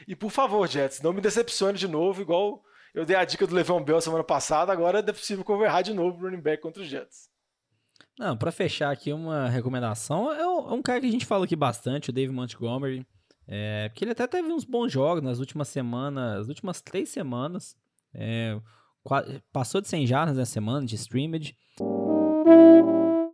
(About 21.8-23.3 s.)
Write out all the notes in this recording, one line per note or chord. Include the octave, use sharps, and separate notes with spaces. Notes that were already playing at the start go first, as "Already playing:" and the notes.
Already playing: G#2 G3 A#3 C#4
D#4
A#2 G3 C#4 E4
E4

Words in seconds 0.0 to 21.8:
E por favor, Jets, não me decepcione de novo, igual eu dei a dica do Le'Veon Bell semana passada, agora é possível que eu vou errar de novo o running back contra os Jets. Não, para fechar aqui uma recomendação, é um, é cara que a gente fala aqui bastante, o Dave Montgomery. É, porque ele até teve uns bons jogos nas últimas semanas, nas últimas três semanas. É, passou de 100 jardas na semana de scrimmage.